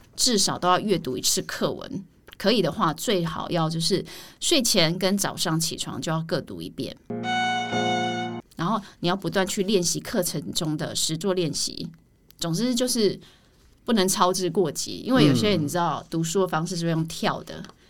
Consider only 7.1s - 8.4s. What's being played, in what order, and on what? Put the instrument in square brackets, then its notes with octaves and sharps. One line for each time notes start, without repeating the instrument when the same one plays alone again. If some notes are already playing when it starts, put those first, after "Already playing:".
Already playing: [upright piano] A#2 F3 G#3
[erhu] F#5
[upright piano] A#2 F3 G#3 [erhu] F#5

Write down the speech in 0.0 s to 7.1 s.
至少都要阅读一次课文。可以的话，最好要就是睡前跟早上起床就要各读一遍，